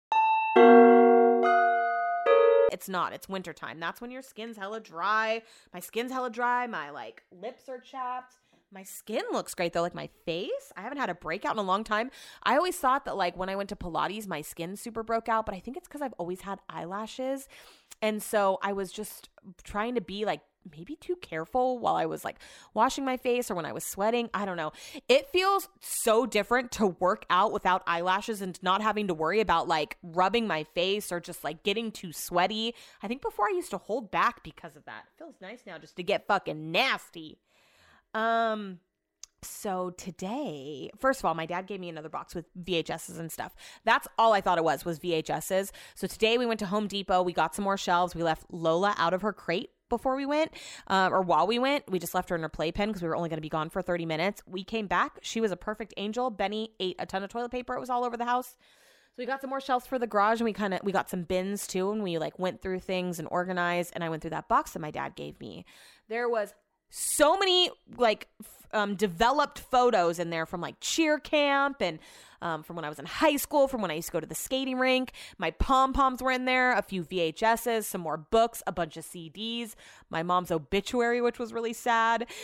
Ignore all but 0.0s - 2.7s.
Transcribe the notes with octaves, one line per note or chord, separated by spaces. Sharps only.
A5
B3 F#4 A#4 F5
F5 D#6 F#6
A4 A#4 C#5 D#6